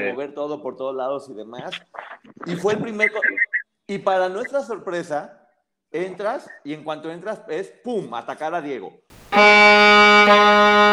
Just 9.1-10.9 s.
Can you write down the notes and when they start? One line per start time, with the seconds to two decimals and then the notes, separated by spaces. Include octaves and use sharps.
9.34 G#3
10.29 G#3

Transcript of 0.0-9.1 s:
mover todo por todos lados y demás. Y fue el primer, y para nuestra sorpresa, entras y en cuanto entras es, ¡pum!, atacar a Diego.